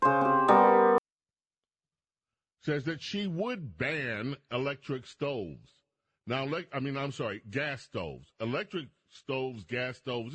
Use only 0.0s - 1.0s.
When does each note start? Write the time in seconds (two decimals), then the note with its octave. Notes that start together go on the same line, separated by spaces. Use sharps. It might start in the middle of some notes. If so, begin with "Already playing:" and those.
0.02 C#3 C5
0.21 C4 G4
0.48 G3 B3 A#4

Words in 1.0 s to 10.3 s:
says that she would ban electric stoves. Now, I mean, I'm sorry, gas stoves. Electric stoves, gas stoves,